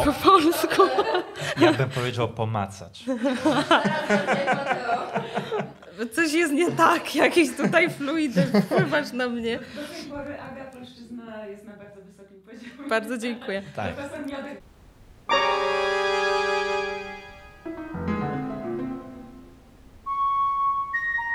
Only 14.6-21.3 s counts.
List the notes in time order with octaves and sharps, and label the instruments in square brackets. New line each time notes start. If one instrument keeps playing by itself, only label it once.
[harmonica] G3 G#4 [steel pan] C#5 A#5 D6
[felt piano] E4
D#4
F1
G#3
D3
C4
E5
A#2
C4
[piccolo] C#6
A#6
A#5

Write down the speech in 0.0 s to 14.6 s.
po polsku? Ja bym powiedział pomacać. Coś jest nie tak, jakieś tutaj fluidy, wpływasz na mnie. Do tej pory Aga Polszczyzna jest na bardzo wysokim poziomie. Bardzo dziękuję. Tak. Czasem miodek